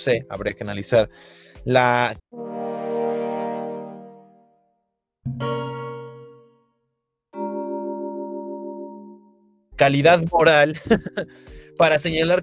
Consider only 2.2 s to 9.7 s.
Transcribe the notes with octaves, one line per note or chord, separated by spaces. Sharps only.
D#3 G3 A#3
C3 A#3 B3
C#4 A#4 C#5
G#3 C#4 F4 G4 D5 A#5